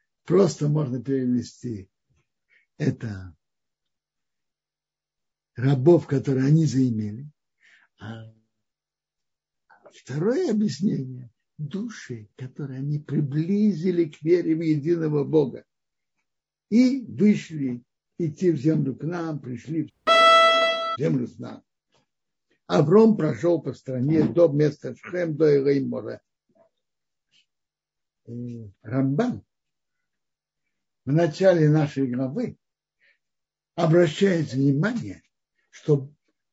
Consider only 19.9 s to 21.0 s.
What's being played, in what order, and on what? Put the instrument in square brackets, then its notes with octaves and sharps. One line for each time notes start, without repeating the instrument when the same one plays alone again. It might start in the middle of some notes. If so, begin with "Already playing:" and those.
[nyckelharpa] E5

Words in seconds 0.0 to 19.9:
просто можно перевести. Это рабов, которые они заимели. А второе объяснение– души, которые они приблизили к вере в единого Бога. И вышли идти в землю к нам, пришли в